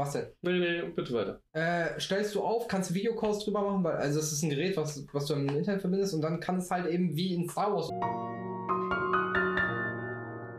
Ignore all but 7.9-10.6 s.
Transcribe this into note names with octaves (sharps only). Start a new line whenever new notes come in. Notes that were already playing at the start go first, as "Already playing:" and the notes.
Already playing: A#2 F#3 F5
A#2 A#5 C#6
F#3
F#3 C6 D#6
C#6 F6
F#3
D#6 F#6
F#3 F6 A6
F6 A6
A#2